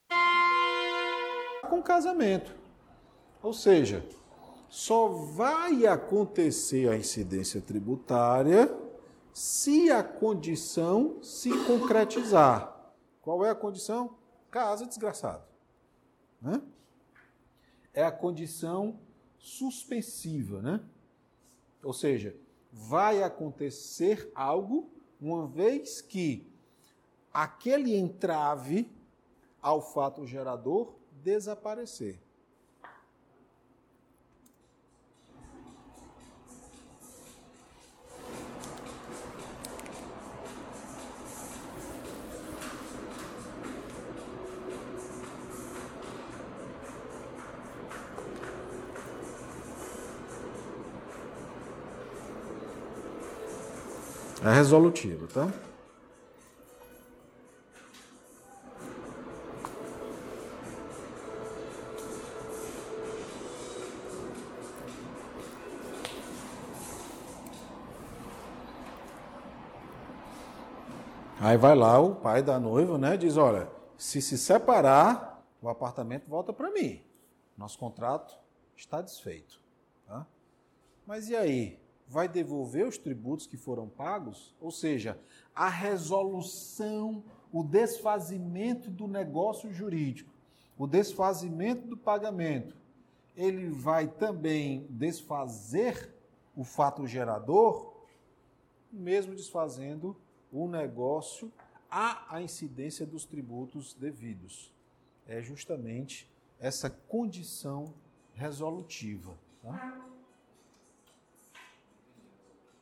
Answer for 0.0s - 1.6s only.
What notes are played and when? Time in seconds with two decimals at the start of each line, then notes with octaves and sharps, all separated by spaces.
0.11 F4 C6
0.54 B4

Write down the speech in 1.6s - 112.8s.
com o casamento. Ou seja, só vai acontecer a incidência tributária se a condição se concretizar. Qual é a condição? Casa desgraçado. Né? É a condição suspensiva, né? Ou seja, vai acontecer algo uma vez que aquele entrave ao fato gerador desaparecer. É resolutivo, tá? Aí vai lá o pai da noiva, né? Diz: olha, se se separar, o apartamento volta para mim. Nosso contrato está desfeito. Tá? Mas e aí? Vai devolver os tributos que foram pagos, ou seja, a resolução, o desfazimento do negócio jurídico, o desfazimento do pagamento, ele vai também desfazer o fato gerador, mesmo desfazendo o negócio a a incidência dos tributos devidos. É justamente essa condição resolutiva. Tá?